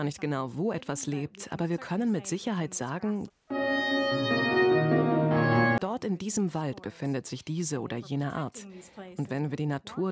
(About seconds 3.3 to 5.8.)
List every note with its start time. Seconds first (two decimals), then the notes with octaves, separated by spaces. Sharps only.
3.50 C#4 D#5
3.70 C#4
3.91 C#4
4.11 C#3
4.31 A#3
4.51 F#4
4.71 D#3
4.91 A#3
5.12 D#3
5.31 A#2 C#5
5.52 A#2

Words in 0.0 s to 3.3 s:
nicht genau, wo etwas lebt, aber wir können mit Sicherheit sagen,